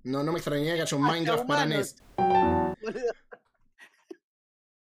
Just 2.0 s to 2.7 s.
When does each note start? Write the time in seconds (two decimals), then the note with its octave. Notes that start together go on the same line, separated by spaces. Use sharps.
2.18 F#3 G5
2.30 G5
2.35 A5
2.42 E2
2.51 A5